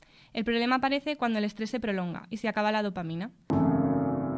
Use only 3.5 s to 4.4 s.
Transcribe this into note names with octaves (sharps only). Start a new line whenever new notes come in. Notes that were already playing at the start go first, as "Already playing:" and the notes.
Already playing: G#1 F#2 C#3 E3 A3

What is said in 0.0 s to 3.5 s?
El problema aparece cuando el estrés se prolonga y se acaba la dopamina.